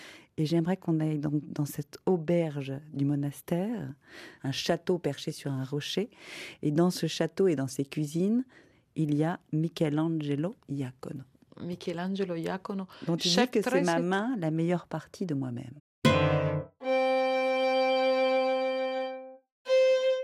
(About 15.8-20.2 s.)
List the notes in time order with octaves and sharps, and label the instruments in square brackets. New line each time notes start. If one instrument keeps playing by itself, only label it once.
[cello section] F#2 D3 D#3 [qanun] B4 C5 E5
[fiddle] C4 G5
[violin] C5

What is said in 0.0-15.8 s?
Et j'aimerais qu'on aille donc dans cette auberge du monastère, un château perché sur un rocher. Et dans ce château et dans ses cuisines, il y a Michelangelo Iacono, Michelangelo Iacono. dont il Chef dit que c'est ma main la meilleure partie de moi-même.